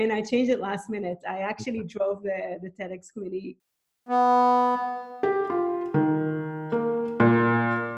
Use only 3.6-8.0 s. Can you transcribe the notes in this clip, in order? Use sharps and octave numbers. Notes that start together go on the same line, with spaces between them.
B3
G4
F4
D#3
A#3
A#2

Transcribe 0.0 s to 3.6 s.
and I changed it last minute, I actually drove the the TEDx committee